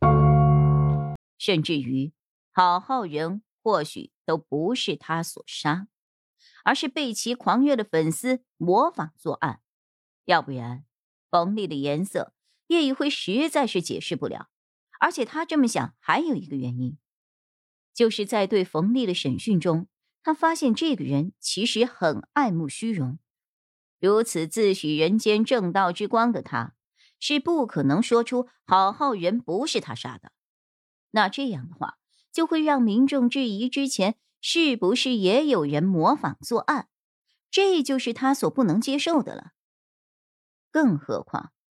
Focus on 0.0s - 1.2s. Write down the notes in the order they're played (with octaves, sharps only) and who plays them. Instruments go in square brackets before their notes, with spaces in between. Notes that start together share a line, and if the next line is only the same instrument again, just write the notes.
[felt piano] D2 F5 C#6